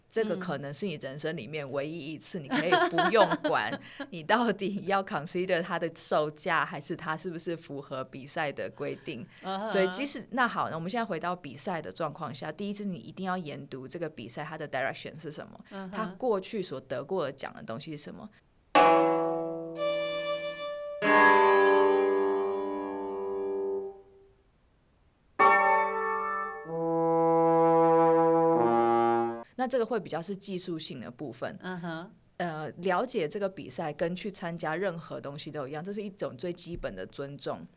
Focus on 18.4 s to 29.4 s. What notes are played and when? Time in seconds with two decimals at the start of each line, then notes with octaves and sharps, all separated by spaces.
18.75 E3 F#3
19.77 D5
21.02 G2 G#3
25.39 G3 A4 C#6
26.66 E3
28.55 A#2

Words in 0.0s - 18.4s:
这个可能是你人生里面唯一一次，你可以不用 管 你到底要 consider 它的售价，还是它是不是符合比赛的规定。所以，即使那好，那我们现在回到比赛的状况下，第一次你一定要研读这个比赛它的 direction 是什么，它过去所得过的奖的东西是什么。